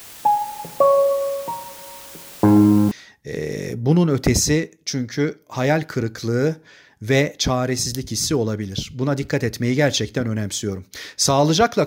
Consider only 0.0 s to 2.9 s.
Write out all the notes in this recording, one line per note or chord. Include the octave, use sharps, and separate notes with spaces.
G#5
C#5
A#5
G#2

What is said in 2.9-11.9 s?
E, bunun ötesi çünkü hayal kırıklığı ve çaresizlik hissi olabilir. Buna dikkat etmeyi gerçekten önemsiyorum. Sağlıcakla